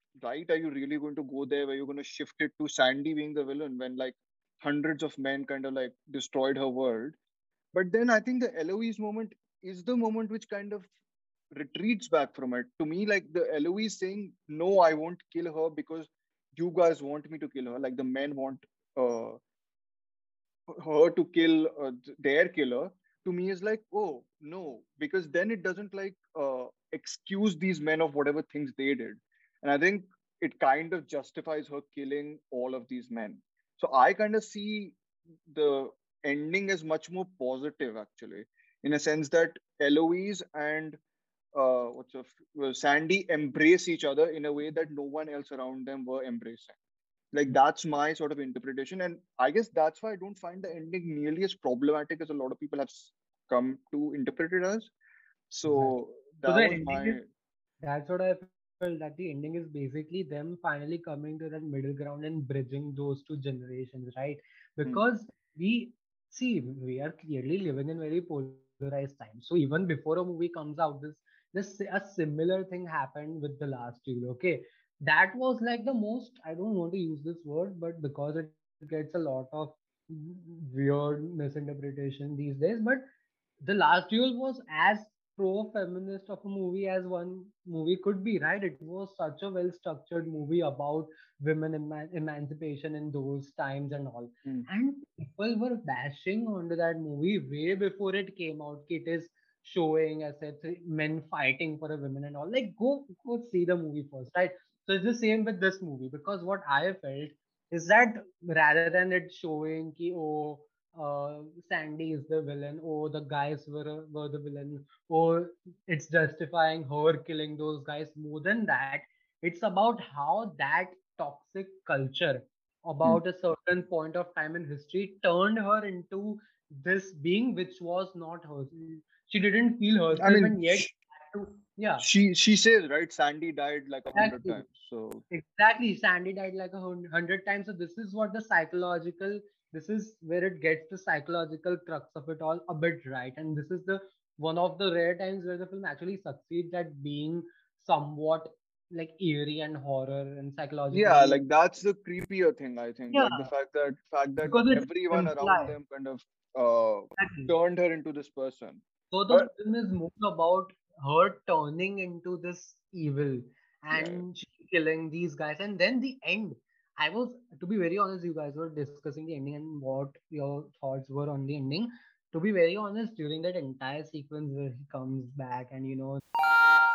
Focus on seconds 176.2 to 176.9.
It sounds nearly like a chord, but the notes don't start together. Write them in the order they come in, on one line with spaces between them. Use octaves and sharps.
A#5 G5 F6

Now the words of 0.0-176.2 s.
right, are you really going to go there where you're going to shift it to Sandy being the villain when like hundreds of men kind of like destroyed her world? But then I think the Eloise moment is the moment which kind of retreats back from it. To me, like the Eloise saying, "No, I won't kill her because you guys want me to kill her." Like the men want uh, her to kill uh, their killer. To me, is like, oh no, because then it doesn't like uh, excuse these men of whatever things they did, and I think it kind of justifies her killing all of these men. So I kind of see the ending as much more positive, actually, in a sense that Eloise and uh, what's a, Sandy embrace each other in a way that no one else around them were embracing. Like that's my sort of interpretation, and I guess that's why I don't find the ending nearly as problematic as a lot of people have come to interpret it as. So that the was my is- That's what I felt that the ending is basically them finally coming to that middle ground and bridging those two generations, right? Because we see we are clearly living in very polarized times. So even before a movie comes out, this this a similar thing happened with the last duel. Okay, that was like the most I don't want to use this word, but because it gets a lot of weird misinterpretation these days, but the last duel was as pro-feminist of a movie as one movie could be right it was such a well-structured movie about women eman- emancipation in those times and all Hmm. and people were bashing onto that movie way before it came out it is showing I said men fighting for a women and all like go go see the movie first right so it's the same with this movie because what i felt is that rather than it showing ki, oh uh, Sandy is the villain, or the guys were were the villain, or it's justifying her killing those guys. More than that, it's about how that toxic culture about a certain point of time in history turned her into this being which was not hers. She didn't feel herself, I mean, and yet, sh- had to- yeah, she she says right, Sandy died like a hundred Exactly. times. So Exactly. Sandy died like a hundred times. So this is what the psychological, this is where it gets the psychological crux of it all a bit right. And this is the one of the rare times where the film actually succeeds at being somewhat like eerie and horror and psychological. yeah, like that's the creepier thing. I think like the fact that fact that Because everyone around them kind of uh Exactly. turned her into this person. So the But- film is more about her turning into this evil and she killing these guys. And then the end, I was, to be very honest, you guys were discussing the ending and what your thoughts were on the ending. To be very honest, during that entire sequence where he comes back and you know